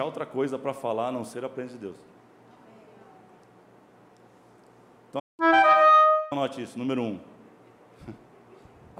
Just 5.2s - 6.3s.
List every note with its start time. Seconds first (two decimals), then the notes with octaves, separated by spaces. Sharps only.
5.41 E4
5.53 G5
5.64 D#5
5.75 D#5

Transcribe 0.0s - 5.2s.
outra coisa para falar a não ser a presença de Deus. Então